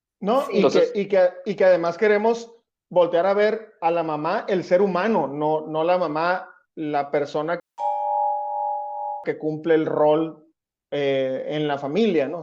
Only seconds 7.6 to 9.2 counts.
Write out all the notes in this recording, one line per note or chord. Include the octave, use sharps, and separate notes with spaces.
D5 G5 G#5 A#5